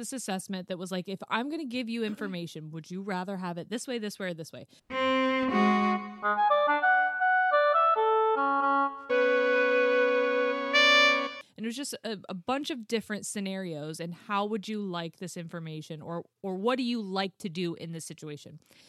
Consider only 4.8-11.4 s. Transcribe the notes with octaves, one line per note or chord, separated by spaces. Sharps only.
C4
G#3 F#4
G#3
G#5
D5
D4
F#5
F#5
D5
E5
A4
C#4
C#4
B3 C#4 B4 C#5
D5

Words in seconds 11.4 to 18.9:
And it was just a, a bunch of different scenarios and how would you like this information or or what do you like to do in this situation?